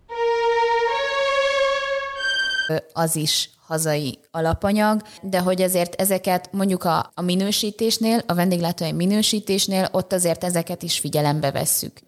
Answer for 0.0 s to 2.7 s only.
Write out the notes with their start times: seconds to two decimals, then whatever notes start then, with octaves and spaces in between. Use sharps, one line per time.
0.14 A#4
0.93 C#5
2.20 G6